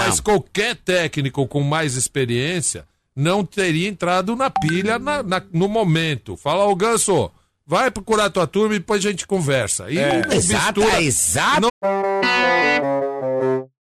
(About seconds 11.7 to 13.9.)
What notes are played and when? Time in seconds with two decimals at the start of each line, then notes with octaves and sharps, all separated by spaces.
11.83 G3
12.03 G3
12.22 F#3 B3
12.43 F3
12.61 D3
12.81 C#3
13.01 C#3
13.21 C3
13.41 C3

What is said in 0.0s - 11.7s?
mas qualquer técnico com mais experiência não teria entrado na pilha na- na- no momento. Fala, ô Ganso, vai procurar tua turma e depois a gente conversa. E não, Exata- mistura, exatamente.